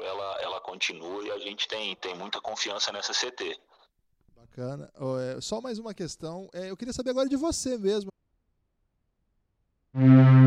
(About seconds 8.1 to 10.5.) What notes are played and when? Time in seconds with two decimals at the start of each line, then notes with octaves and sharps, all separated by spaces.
9.93 C3